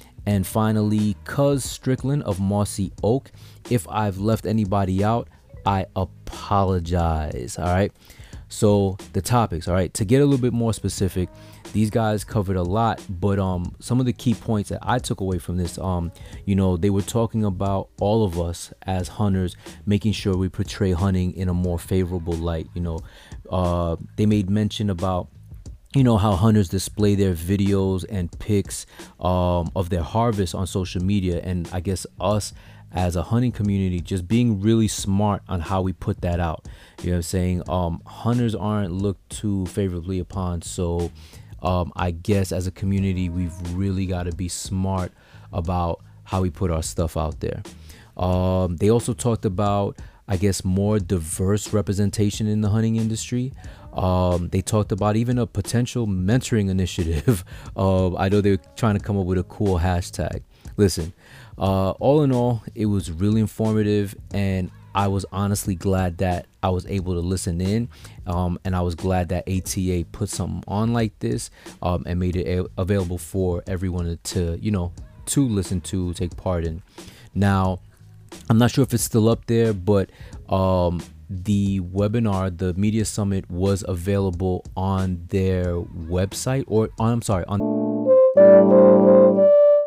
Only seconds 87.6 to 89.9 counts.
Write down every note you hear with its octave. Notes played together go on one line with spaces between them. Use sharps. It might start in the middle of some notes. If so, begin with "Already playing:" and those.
Already playing: A#2 A3 D4
C5
A2 G3 D4 D5
C5
C5
D5